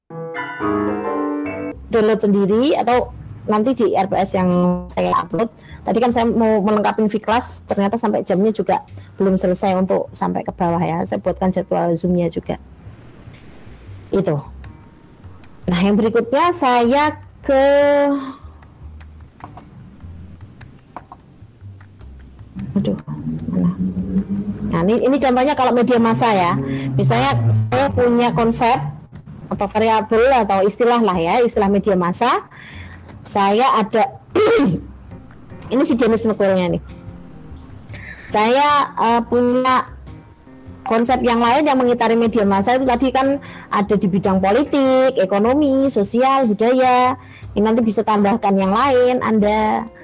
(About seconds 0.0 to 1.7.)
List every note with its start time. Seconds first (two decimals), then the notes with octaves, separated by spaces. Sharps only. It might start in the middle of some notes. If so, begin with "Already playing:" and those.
0.10 E3
0.34 B5 F6 F#6 A6 B6 C7
0.59 D#2 G#2 E4 G#4 C#6 D#6
0.87 A#4 C5 F#5
1.04 D4 G4 A4 A#4 A5 C6
1.45 G1 B3 E5 C#7 E7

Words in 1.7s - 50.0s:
download sendiri atau nanti di RPS yang saya upload. Tadi kan saya mau melengkapi V-Class, ternyata sampai jamnya juga belum selesai untuk sampai ke bawah ya. Saya buatkan jadwal zoomnya juga. Itu. Nah, yang berikutnya saya ke Aduh, mana? Nah, ini, ini contohnya kalau media massa ya. Misalnya saya punya konsep atau variabel atau istilah lah ya, istilah media massa. Saya ada ini si jenis McQuail-nya nih. Saya eh, punya konsep yang lain yang mengitari media massa itu tadi kan ada di bidang politik, ekonomi, sosial, budaya. Ini nanti bisa tambahkan yang lain. Anda